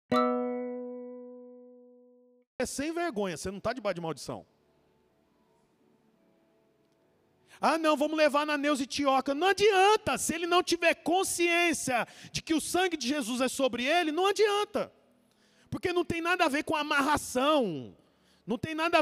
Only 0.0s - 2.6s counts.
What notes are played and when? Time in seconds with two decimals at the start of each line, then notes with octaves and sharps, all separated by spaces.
0.12 B3 D#5 D6 E6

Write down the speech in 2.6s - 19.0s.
é sem vergonha, você não está debaixo de maldição. Ah, não, vamos levar na Neuza e Tioca. Não adianta, se ele não tiver consciência de que o sangue de Jesus é sobre ele, não adianta. Porque não tem nada a ver com amarração. Não tem nada a